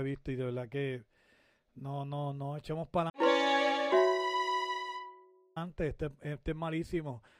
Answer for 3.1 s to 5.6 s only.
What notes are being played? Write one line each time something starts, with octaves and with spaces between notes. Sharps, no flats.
C#4 E4 B4 C#5 D5 C6
F#4 C#5 E5 B5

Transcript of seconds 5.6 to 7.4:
adelante, este, este es malísimo.